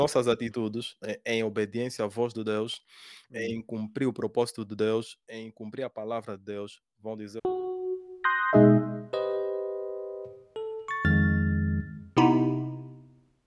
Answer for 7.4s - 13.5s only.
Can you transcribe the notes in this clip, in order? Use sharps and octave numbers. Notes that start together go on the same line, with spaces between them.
F#4
C6 D#6 F#6 G6 A#6
B2 G#3 D#4 G#4 D#5 E5
G4 B4 C5 D#5
A4
C#6 A6
F2 D#3 G#3 F6 A6
C3 B3 D#4 E4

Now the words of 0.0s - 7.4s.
nossas atitudes eh, em obediência à voz de Deus, em cumprir o propósito de Deus, em cumprir a palavra de Deus, vão dizer